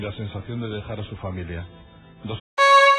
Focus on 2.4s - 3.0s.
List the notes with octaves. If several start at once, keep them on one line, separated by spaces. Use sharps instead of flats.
C#5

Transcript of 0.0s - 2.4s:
la sensación de dejar a su familia. Dos